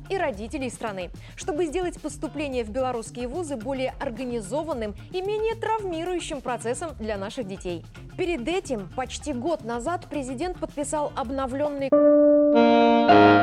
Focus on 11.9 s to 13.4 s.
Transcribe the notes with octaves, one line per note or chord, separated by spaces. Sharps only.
D4 D5
A#3
G#2 F5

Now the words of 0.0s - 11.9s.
и родителей страны, чтобы сделать поступление в белорусские вузы более организованным и менее травмирующим процессом для наших детей. Перед этим, почти год назад, президент подписал обновленный